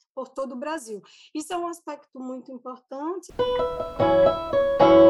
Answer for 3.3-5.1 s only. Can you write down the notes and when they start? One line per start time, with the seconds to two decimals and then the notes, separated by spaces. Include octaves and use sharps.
3.39 B4
3.59 E5
3.80 E5
3.99 F#2 E3 C#4 E4 C#5
4.26 E5
4.53 C#5
4.79 F#2 E3 C#4 E4 C#5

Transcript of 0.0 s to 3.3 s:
por todo o Brasil. Isso é um aspecto muito importante.